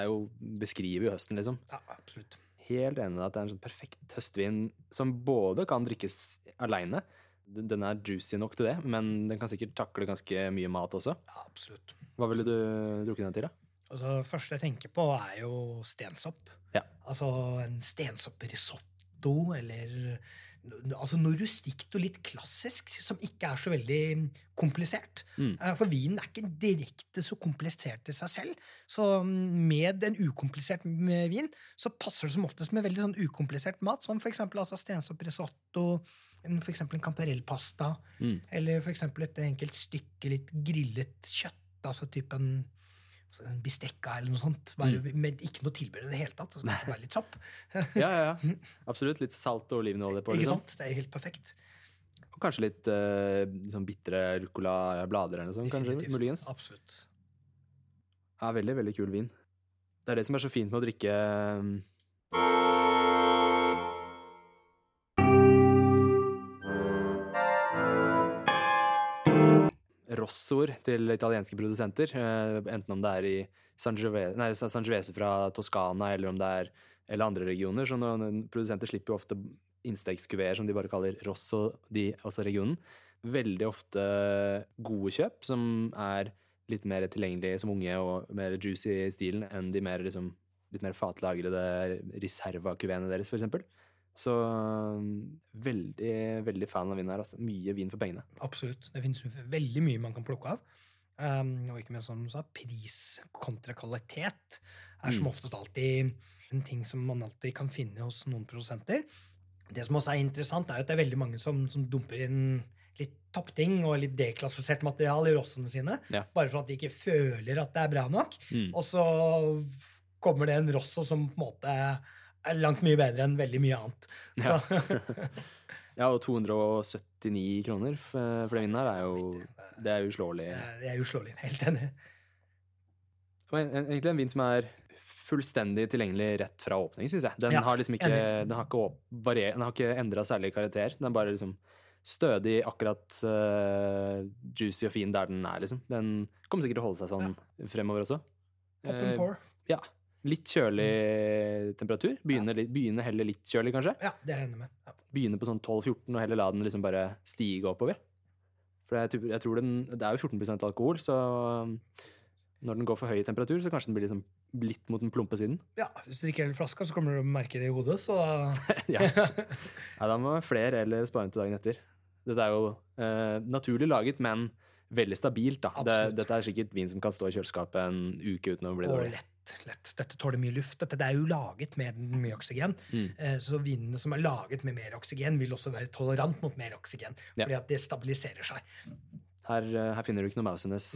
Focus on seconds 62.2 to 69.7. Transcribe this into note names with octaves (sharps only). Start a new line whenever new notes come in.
F2 F3 A4 A#4 C6 C#6
G2 C3 G4
E2 G2 G6
C5 D5 F5 A5 A#5
F2 A2 E3 E4 B4 F6
C5 D5 G#5
D#3 F3 G3 A3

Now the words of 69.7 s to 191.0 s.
rossoer til italienske produsenter, eh, enten om det er i Sangiovese, nei, Sangiovese fra Toskana eller om det er eller andre regioner. Så produsenter slipper jo ofte innstegskuveer som de bare kaller Ross og de, også regionen. Veldig ofte gode kjøp som er litt mer tilgjengelige som unge og mer juicy i stilen enn de mer, liksom, litt mer fatlagrede reservakuveene deres, eksempel. Så um, veldig, veldig fan av vin her. Altså. Mye vin for pengene. Absolutt. Det finnes veldig mye man kan plukke av. Um, og ikke minst som du sa, pris kontra kvalitet er som Mm. oftest alltid en ting som man alltid kan finne hos noen produsenter. Det som også er interessant, er at det er veldig mange som, som dumper inn litt toppting og litt deklassifisert materiale i rossene sine, Ja. bare for at de ikke føler at det er bra nok. Mm. Og så kommer det en rosso som på en måte er langt mye bedre enn veldig mye annet. Ja. Ja, og 279 kroner for, for den vinen her er jo Det er uslåelig. det er uslåelig. Helt enig. Egentlig en vin som er fullstendig tilgjengelig rett fra åpning, syns jeg. Den Ja, har liksom ikke, den har ikke, varier- den har ikke endra særlig karakter. Den er bare liksom stødig, akkurat uh, juicy og fin der den er, liksom. Den kommer sikkert til å holde seg sånn fremover også. Pop and Eh, pour. Ja. Litt kjølig temperatur. Begynne, litt, begynne heller litt kjølig, kanskje. Ja, det er jeg enig med. Ja. Begynne på sånn 12-14 og heller la den liksom bare stige oppover. For jeg, jeg tror den, Det er jo 14% alkohol, så når den går for høy temperatur, så kanskje den blir liksom litt mot den plumpe siden. ja, Hvis du drikker hele flaska, så kommer du til å merke det i hodet. Så Ja. ja. da må flere eller spare til dagen etter. Dette er jo eh, naturlig laget, men veldig stabilt. da. Det, dette er sikkert vin som kan stå i kjøleskapet en uke uten å bli dårlig. lett, lett. Dette tåler mye luft. Dette det er jo laget med mye oksygen. Mm. Eh, Så vinene som er laget med mer oksygen, vil også være tolerant mot mer oksygen. Ja. Fordi at det stabiliserer seg. Her, eh, her finner du ikke noe Mausenes